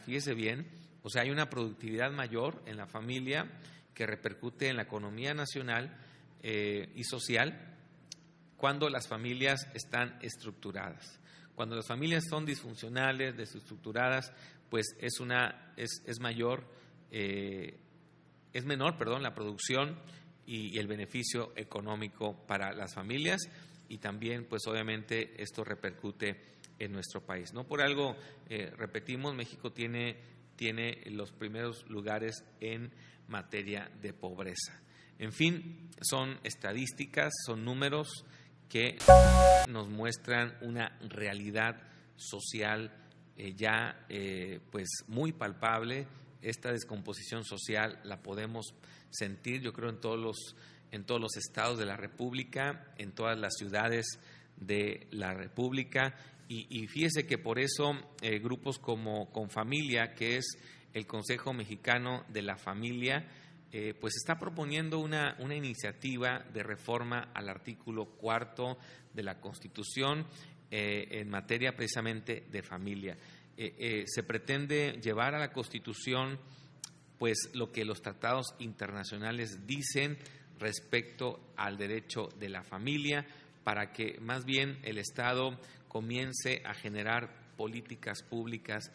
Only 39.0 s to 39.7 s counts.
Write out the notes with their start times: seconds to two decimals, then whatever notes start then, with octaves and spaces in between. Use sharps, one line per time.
39.08 B1 C#5 F#5
39.25 B1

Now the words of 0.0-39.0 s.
fíjese bien, o sea, hay una productividad mayor en la familia que repercute en la economía nacional eh, y social cuando las familias están estructuradas. Cuando las familias son disfuncionales, desestructuradas, pues es, una, es, es mayor eh, es menor, perdón, la producción y, el beneficio económico para las familias y también, pues obviamente, esto repercute en nuestro país. No por algo, eh, repetimos, México tiene, tiene los primeros lugares en materia de pobreza. En fin, son estadísticas, son números que